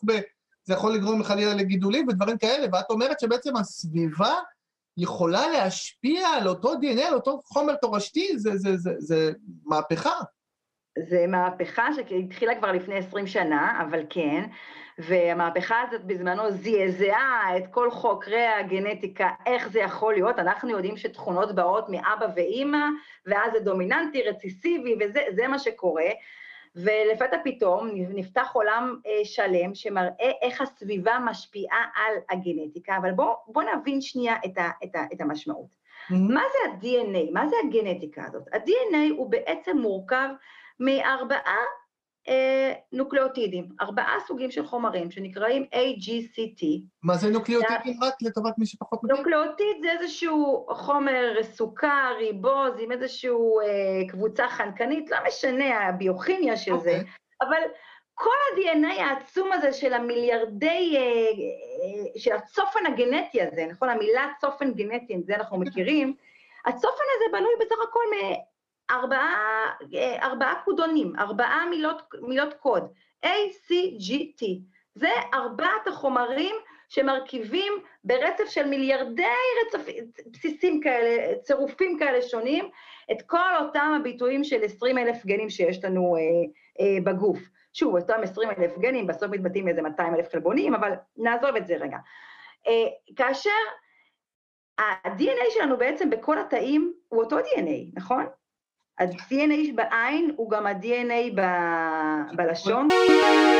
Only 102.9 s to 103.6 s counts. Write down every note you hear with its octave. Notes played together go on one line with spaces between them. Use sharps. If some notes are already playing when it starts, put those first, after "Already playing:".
Already playing: F#4 A#4
D#4 F#4
G#4
D#4 F#4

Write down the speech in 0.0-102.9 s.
ב... זה יכול לגרום חלילה לגידולים ודברים כאלה, ואת אומרת שבעצם הסביבה יכולה להשפיע על אותו DNA, על אותו חומר תורשתי, זה, זה, זה, זה מהפכה. זה מהפכה שהתחילה כבר לפני 20 שנה, אבל כן, והמהפכה הזאת בזמנו זעזעה את כל חוקרי הגנטיקה, איך זה יכול להיות, אנחנו יודעים שתכונות באות מאבא ואימא, ואז זה דומיננטי, רציסיבי, וזה זה מה שקורה, ולפתע פתאום נפתח עולם אה, שלם שמראה איך הסביבה משפיעה על הגנטיקה, אבל בואו בוא נבין שנייה את, ה, את, ה, את המשמעות. מה זה ה-DNA? מה זה הגנטיקה הזאת? ה-DNA הוא בעצם מורכב מארבעה אה, נוקלאוטידים, ארבעה סוגים של חומרים שנקראים AGCT. מה זה נוקליוטידים רק לטובת מי שפחות מכיר? נוקלאוטיד זה איזשהו חומר סוכר, ריבוז, עם איזושהי אה, קבוצה חנקנית, לא משנה הביוכימיה של זה, אוקיי. אבל כל ה-DNA העצום הזה של המיליארדי, אה, אה, של הצופן הגנטי הזה, נכון? המילה צופן גנטי, את זה אנחנו מכירים, הצופן הזה בנוי בסך הכל מארבעה אה, ארבעה קודונים, ארבעה מילות, מילות קוד, A, C, G, T. זה ארבעת החומרים שמרכיבים ברצף של מיליארדי רצפ... בסיסים כאלה, צירופים כאלה שונים, את כל אותם הביטויים של 20 אלף גנים שיש לנו אה, אה, בגוף. שוב, אותם 20 אלף גנים, בסוף מתבטאים איזה 200 אלף חלבונים, אבל נעזוב את זה רגע. אה, כאשר ה-DNA שלנו בעצם בכל התאים הוא אותו DNA, נכון? ה-DNA בעין הוא גם ה-DNA בלשון,